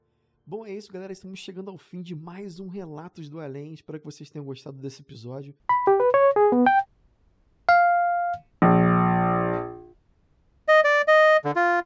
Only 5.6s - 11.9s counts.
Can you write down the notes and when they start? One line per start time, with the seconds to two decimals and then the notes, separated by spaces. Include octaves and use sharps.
5.69 B5
5.87 G4
6.00 B4
6.14 C#5
6.36 G#4
6.52 B3
6.66 G5
7.69 F5
8.62 A#1
10.68 D#5
10.84 D5
11.08 D#5
11.45 D3
11.56 F4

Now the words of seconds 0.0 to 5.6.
Bom, é isso, galera. Estamos chegando ao fim de mais um Relatos do Além. Espero que vocês tenham gostado desse episódio.